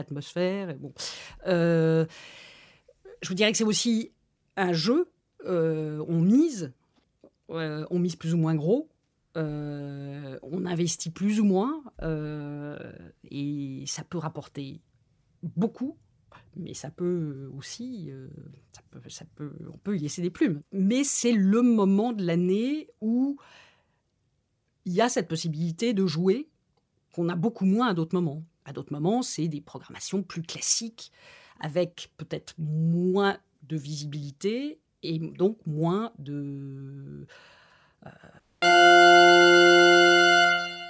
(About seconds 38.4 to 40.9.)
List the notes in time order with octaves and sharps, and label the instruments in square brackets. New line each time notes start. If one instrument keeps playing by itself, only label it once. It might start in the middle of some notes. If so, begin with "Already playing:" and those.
[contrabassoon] F3 [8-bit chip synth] F5 F#6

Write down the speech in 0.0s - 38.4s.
l'atmosphère. et Bon, je vous dirais que c'est aussi un jeu. on mise, on mise plus ou moins gros. Euh, on investit plus ou moins euh, et ça peut rapporter beaucoup, mais ça peut aussi, euh, ça peut, ça peut, on peut y laisser des plumes. Mais c'est le moment de l'année où il y a cette possibilité de jouer qu'on a beaucoup moins à d'autres moments. À d'autres moments, c'est des programmations plus classiques avec peut-être moins de visibilité et donc moins de, euh,